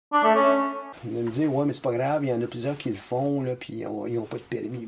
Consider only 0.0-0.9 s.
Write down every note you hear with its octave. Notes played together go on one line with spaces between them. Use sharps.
D4
A3
C#4